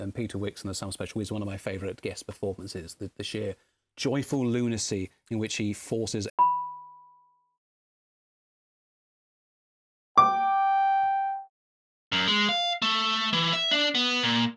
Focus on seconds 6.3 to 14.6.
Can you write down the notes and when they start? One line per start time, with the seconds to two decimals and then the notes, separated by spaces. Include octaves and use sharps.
6.39 B5
10.18 G5 D6
12.12 F#2
12.27 G#3
12.49 F5
12.82 A3
13.33 E3
13.53 E5
13.71 D4
13.95 B3
14.23 A#2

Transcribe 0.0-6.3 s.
and Peter Wicks in the Summer Special is one of my favourite guest performances. The, the sheer joyful lunacy in which he forces